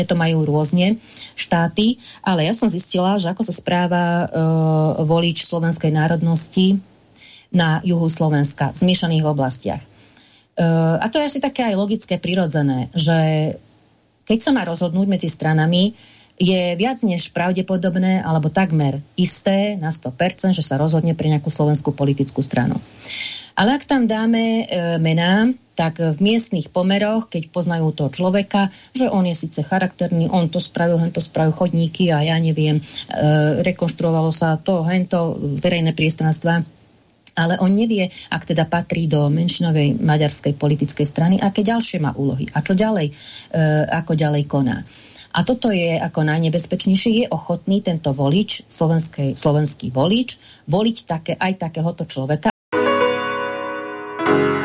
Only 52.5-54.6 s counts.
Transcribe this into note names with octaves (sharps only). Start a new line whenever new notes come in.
G#2 G#3 B3 B4
C#5
B4
E4
F#2 C#3 E3 G#3 F#4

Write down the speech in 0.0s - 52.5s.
to majú rôzne štáty, ale ja som zistila, že ako sa správa uh, volič slovenskej národnosti na juhu Slovenska, v zmiešaných oblastiach. Uh, a to je asi také aj logické, prirodzené, že keď sa má rozhodnúť medzi stranami, je viac než pravdepodobné alebo takmer isté na 100%, že sa rozhodne pre nejakú slovenskú politickú stranu. Ale ak tam dáme e, mená, tak v miestnych pomeroch, keď poznajú toho človeka, že on je síce charakterný, on to spravil, hen to spravil chodníky a ja neviem, e, rekonštruovalo sa to, hen to verejné priestranstva, ale on nevie, ak teda patrí do menšinovej maďarskej politickej strany, aké ďalšie má úlohy a čo ďalej, e, ako ďalej koná. A toto je ako najnebezpečnejšie, je ochotný tento volič, slovenský volič, voliť také, aj takéhoto človeka,